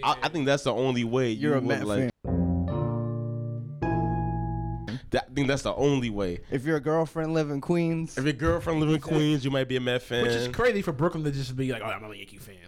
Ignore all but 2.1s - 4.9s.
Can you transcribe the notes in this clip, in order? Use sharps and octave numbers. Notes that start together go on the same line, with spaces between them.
B1 F2
A#2 D3 D5
A1 A#2 E4 G#5